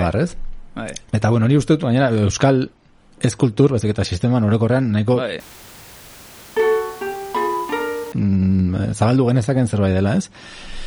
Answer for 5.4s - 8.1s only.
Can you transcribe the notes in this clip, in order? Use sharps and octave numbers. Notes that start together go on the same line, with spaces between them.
F#4 A4
G4
F4 G#4 B5
D4 A#4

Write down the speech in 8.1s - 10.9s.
mm, zabaldu genezaken zerbait dela, ez?